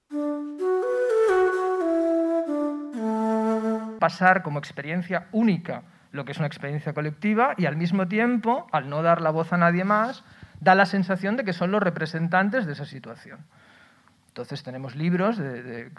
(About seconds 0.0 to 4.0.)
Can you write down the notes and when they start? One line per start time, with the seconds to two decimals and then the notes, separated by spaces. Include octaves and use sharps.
0.11 D4
0.59 F#4
0.83 B4
1.06 B4
1.10 A4
1.29 F#4
1.52 F#4
1.76 F#4
1.81 E4
2.46 D4
2.93 B3
2.98 A3